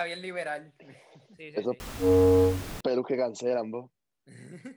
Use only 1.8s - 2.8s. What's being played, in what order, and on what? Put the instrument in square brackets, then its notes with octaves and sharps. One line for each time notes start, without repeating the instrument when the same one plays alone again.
[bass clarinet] F#2